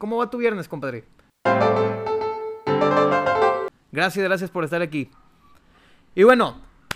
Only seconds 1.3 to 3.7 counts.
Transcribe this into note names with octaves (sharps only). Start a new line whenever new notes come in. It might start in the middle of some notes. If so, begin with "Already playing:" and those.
A2 G3 C4 C5 F5
A4 D5
A4
A4
A4
D3 G3 C4 A4
A4 D5
C5
A4 D5
C5 F5
C5 F5
A4
G4 C5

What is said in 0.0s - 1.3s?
¿Cómo va tu viernes, compadre?